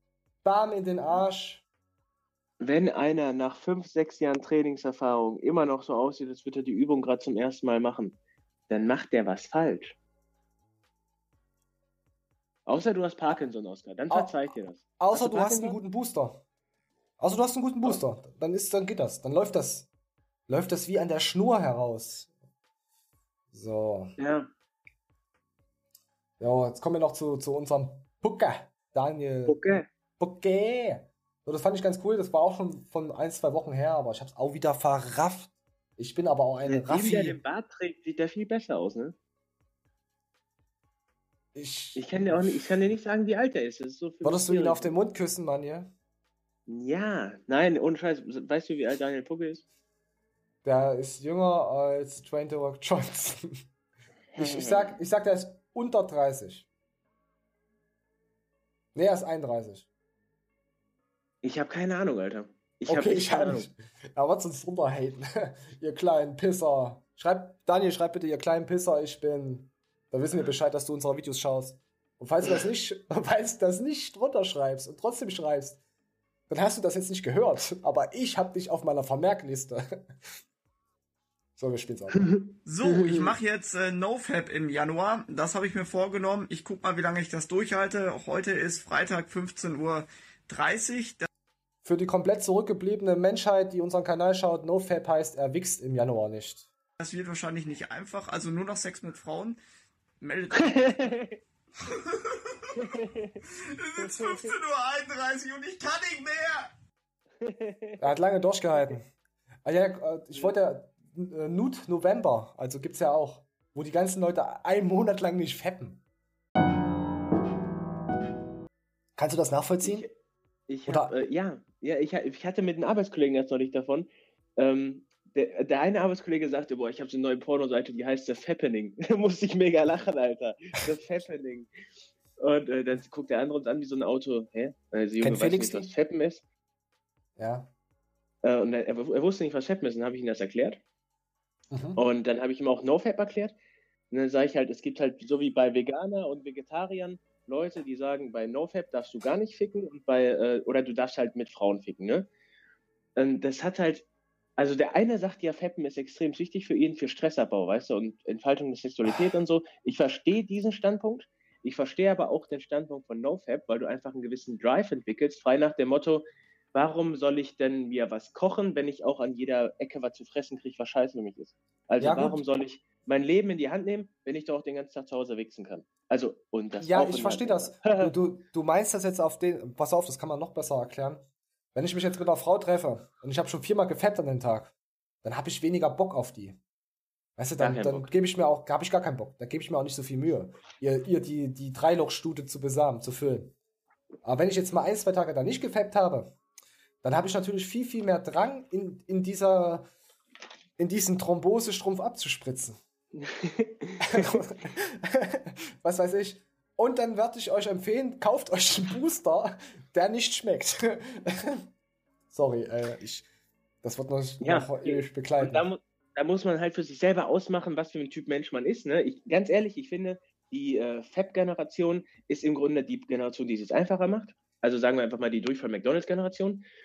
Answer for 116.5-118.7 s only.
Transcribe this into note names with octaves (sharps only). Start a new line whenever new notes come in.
F#1 F2 D3 F#5
A1 A2 F#3 A3
B1 A2 E3 G#3 F#5